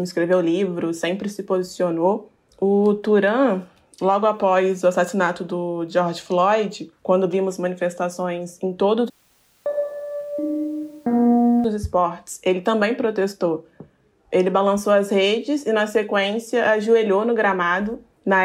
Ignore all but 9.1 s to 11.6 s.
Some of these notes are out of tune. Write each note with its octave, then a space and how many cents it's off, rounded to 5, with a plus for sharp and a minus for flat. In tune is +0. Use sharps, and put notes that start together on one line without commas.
D5 -15
D#4 -40
A#3 +40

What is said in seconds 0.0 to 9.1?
escreveu livros, sempre se posicionou. O Turan, logo após o assassinato do George Floyd, quando vimos manifestações em todos